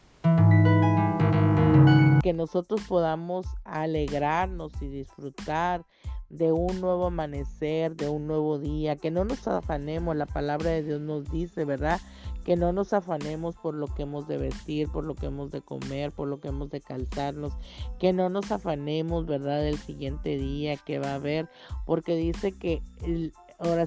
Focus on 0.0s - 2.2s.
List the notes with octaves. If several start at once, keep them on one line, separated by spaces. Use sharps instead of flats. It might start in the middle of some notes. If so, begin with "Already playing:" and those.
E3
G#2
B6
B4
G#5
G3
G#1
G#1
D#2
C#3
F#5
C#7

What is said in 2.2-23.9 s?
que nosotros podamos alegrarnos y disfrutar de un nuevo amanecer, de un nuevo día, que no nos afanemos, la palabra de Dios nos dice, ¿verdad? Que no nos afanemos por lo que hemos de vestir, por lo que hemos de comer, por lo que hemos de calzarnos, que no nos afanemos, ¿verdad? Del siguiente día que va a haber, porque dice que ahora